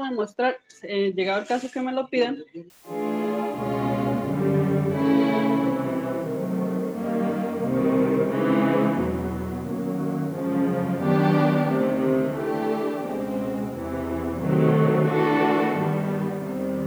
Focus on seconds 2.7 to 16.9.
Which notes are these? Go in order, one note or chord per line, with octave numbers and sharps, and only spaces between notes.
E3 A3 D4 F4 G#4
C#2 B2 G#3 C#4 F4
F#2 D3 G3
C#3 E3 A3 C#4 E4
C2 C3 E3
C3 D#3 F#3 A3
F#2 D#3 G3 A#3
C2 C3 D#3
C#3 E3 G#3 C4 D#4
E2 B2 F#3 B3
F#2 D#3 F#3 A#3
F#2 C#3 F3 G#3
D#3 F#3 B3 D4 G4
D2 C3 D#3
E3 A3 D4 G4
C#2 B2 G#3 C4
E2 C3 E3
C3 D#3 F#3 A3
E3 A3 D4 F#4 A4
G2 D#3 G3 B3
E2 C3 D#3 G3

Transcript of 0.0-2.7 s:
demostrar, eh, llegado el caso que me lo pidan,